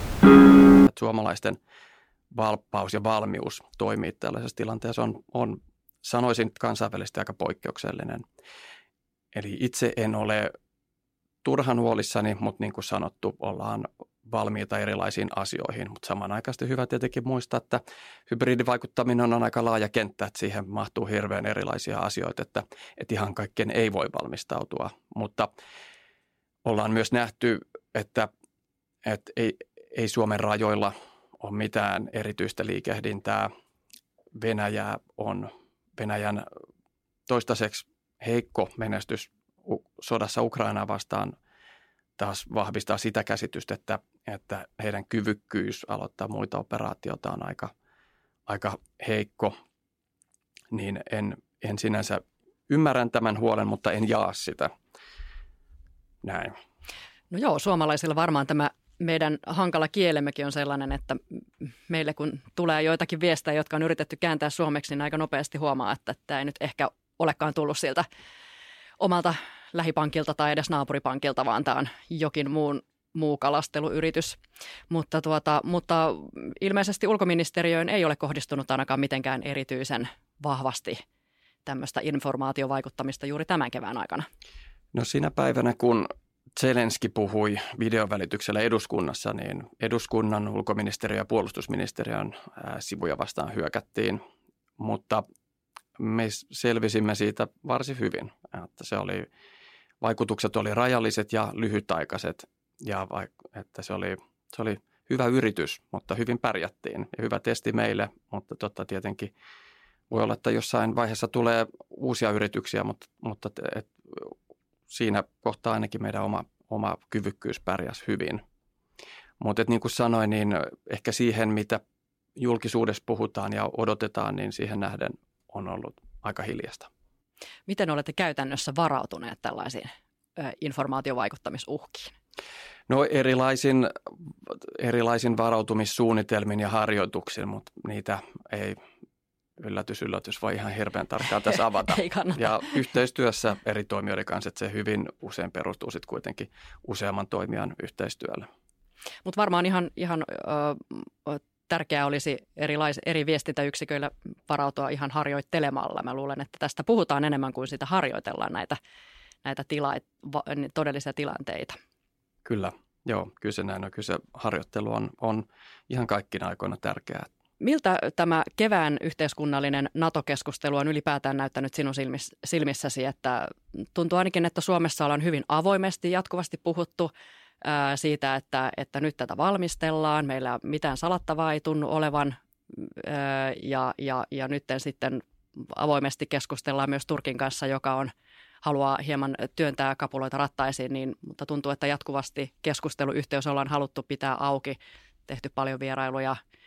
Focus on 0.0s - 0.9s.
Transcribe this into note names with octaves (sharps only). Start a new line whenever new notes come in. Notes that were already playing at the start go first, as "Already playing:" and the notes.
G3 C#4 G#4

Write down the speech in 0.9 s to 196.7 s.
Että suomalaisten valppaus ja valmius toimii tällaisessa tilanteessa on, on sanoisin kansainvälisesti aika poikkeuksellinen. Eli itse en ole turhan huolissani, mutta niin kuin sanottu, ollaan valmiita erilaisiin asioihin, mutta samanaikaisesti hyvä tietenkin muistaa, että hybridivaikuttaminen on aika laaja kenttä, että siihen mahtuu hirveän erilaisia asioita, että, että ihan kaikkeen ei voi valmistautua, mutta ollaan myös nähty, että, että ei, ei Suomen rajoilla ole mitään erityistä liikehdintää. Venäjä on Venäjän toistaiseksi heikko menestys sodassa Ukrainaa vastaan taas vahvistaa sitä käsitystä, että että heidän kyvykkyys aloittaa muita operaatioita on aika, aika heikko, niin en, en sinänsä ymmärrän tämän huolen, mutta en jaa sitä. Näin. No joo, suomalaisilla varmaan tämä meidän hankala kielemmekin on sellainen, että meille kun tulee joitakin viestejä, jotka on yritetty kääntää suomeksi, niin aika nopeasti huomaa, että tämä ei nyt ehkä olekaan tullut siltä omalta lähipankilta tai edes naapuripankilta, vaan tämä on jokin muun muu kalasteluyritys. Mutta, tuota, mutta ilmeisesti ulkoministeriöön ei ole kohdistunut ainakaan mitenkään erityisen vahvasti tämmöistä informaatiovaikuttamista juuri tämän kevään aikana. No siinä päivänä, kun Zelenski puhui videovälityksellä eduskunnassa, niin eduskunnan ulkoministeriö ja puolustusministeriön sivuja vastaan hyökättiin, mutta me selvisimme siitä varsin hyvin, että se oli, vaikutukset oli rajalliset ja lyhytaikaiset. Ja että se oli, se oli hyvä yritys, mutta hyvin pärjättiin. Ja hyvä testi meille, mutta totta tietenkin voi olla, että jossain vaiheessa tulee uusia yrityksiä, mutta, mutta et, siinä kohtaa ainakin meidän oma, oma kyvykkyys pärjäsi hyvin. Mutta niin kuin sanoin, niin ehkä siihen, mitä julkisuudessa puhutaan ja odotetaan, niin siihen nähden on ollut aika hiljasta. Miten olette käytännössä varautuneet tällaisiin informaatiovaikuttamisuhkiin? No erilaisin, erilaisin varautumissuunnitelmin ja harjoituksin, mutta niitä ei yllätys, yllätys voi ihan hirveän tarkkaan tässä avata. ei kannata. Ja yhteistyössä eri toimijoiden kanssa, että se hyvin usein perustuu sitten kuitenkin useamman toimijan yhteistyölle. Mutta varmaan ihan, ihan ö, tärkeää olisi erilais, eri viestintäyksiköillä varautua ihan harjoittelemalla. Mä luulen, että tästä puhutaan enemmän kuin sitä harjoitellaan näitä, näitä tila, todellisia tilanteita. Kyllä, joo, kyllä se näin on. Kyllä se harjoittelu on, on ihan kaikkina aikoina tärkeää. Miltä tämä kevään yhteiskunnallinen NATO-keskustelu on ylipäätään näyttänyt sinun silmissäsi, että tuntuu ainakin, että Suomessa ollaan hyvin avoimesti jatkuvasti puhuttu siitä, että, että nyt tätä valmistellaan, meillä mitään salattavaa ei tunnu olevan ja, ja, ja nyt sitten avoimesti keskustellaan myös Turkin kanssa, joka on haluaa hieman työntää kapuloita rattaisiin, niin, mutta tuntuu, että jatkuvasti keskusteluyhteys ollaan haluttu pitää auki, tehty paljon vierailuja